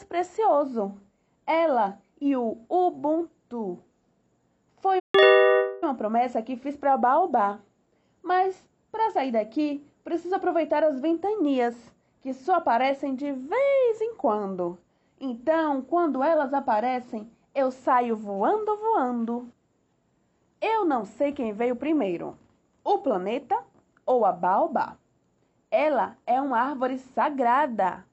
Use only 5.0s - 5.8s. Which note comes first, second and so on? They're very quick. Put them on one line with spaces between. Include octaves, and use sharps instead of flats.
G4 D#5 B4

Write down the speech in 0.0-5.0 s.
precioso. Ela e o Ubuntu. Foi